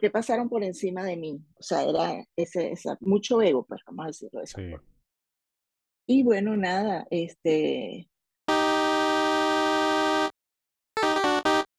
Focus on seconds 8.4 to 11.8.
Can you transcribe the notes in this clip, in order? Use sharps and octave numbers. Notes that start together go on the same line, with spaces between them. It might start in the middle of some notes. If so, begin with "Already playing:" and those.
D#4 G4
A4
D#4 G4
G4
D4 F#4
D#4 G4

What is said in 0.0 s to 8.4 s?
qué pasaron por encima de mí? O sea, era ese, mucho ego, pues vamos a decirlo de esa forma. Y bueno, nada, este,